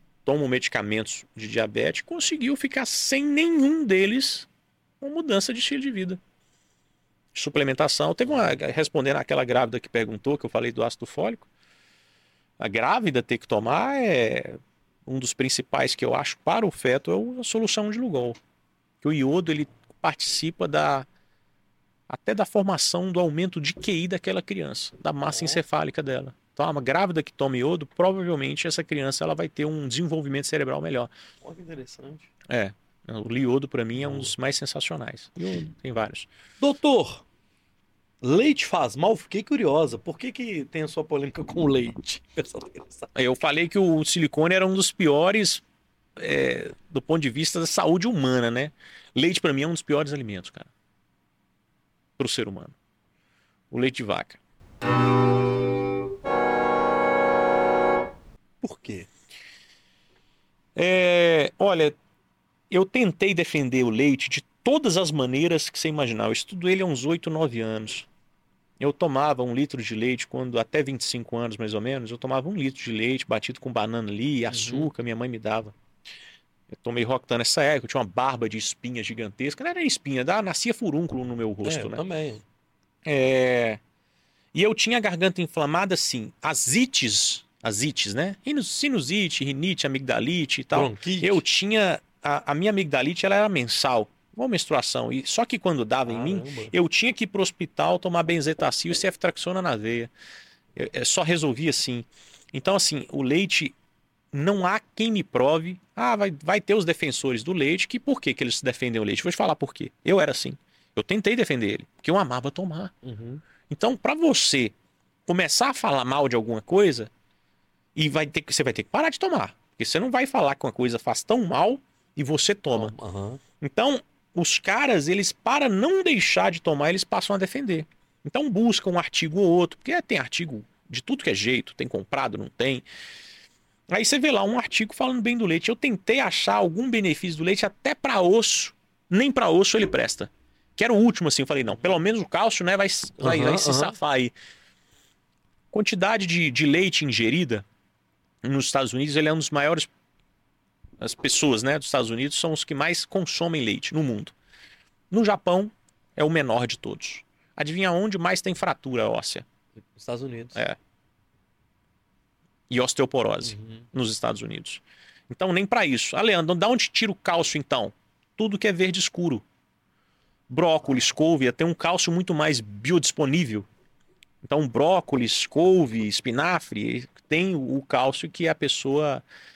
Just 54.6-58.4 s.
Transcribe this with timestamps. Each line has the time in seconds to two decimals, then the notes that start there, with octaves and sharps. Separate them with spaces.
54.82 G2 B2
56.25 B2 D#3 F#3 G3 C#4 C#5